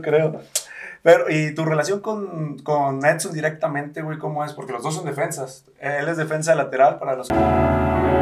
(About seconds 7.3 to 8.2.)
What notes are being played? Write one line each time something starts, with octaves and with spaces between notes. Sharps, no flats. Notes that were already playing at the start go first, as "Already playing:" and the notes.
Already playing: E1 D2 C#3 E4
D4
F#4
C#3 E4